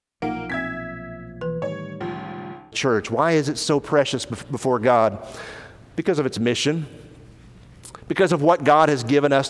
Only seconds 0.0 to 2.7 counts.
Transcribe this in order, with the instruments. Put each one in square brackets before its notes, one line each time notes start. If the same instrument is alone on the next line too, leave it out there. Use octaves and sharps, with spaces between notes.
[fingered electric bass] B1 A#2 F3 [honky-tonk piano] A#3 [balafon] D#4 F#5
[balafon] C4 [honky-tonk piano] E5 G#6 B6
[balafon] E3 B4
[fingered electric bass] A2 D#3 G3 [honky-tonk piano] C#5
[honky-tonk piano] C#2 F3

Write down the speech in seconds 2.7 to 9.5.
church, why is it so precious before God? Because of its mission, because of what God has given us